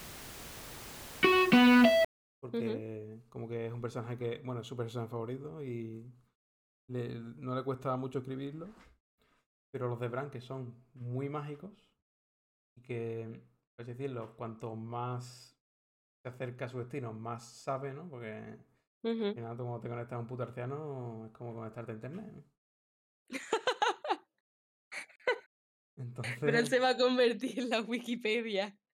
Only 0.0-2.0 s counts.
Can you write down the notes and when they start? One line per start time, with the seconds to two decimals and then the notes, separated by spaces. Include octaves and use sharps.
1.24 F#4
1.53 B3
1.85 E5